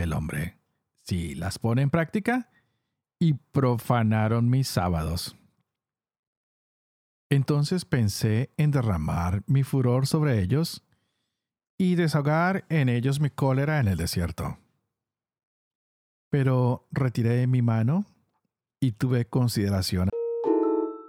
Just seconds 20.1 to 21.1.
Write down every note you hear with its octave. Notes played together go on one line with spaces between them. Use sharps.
A#4
D#4 E4 F#4 G#4 A4 A5
E6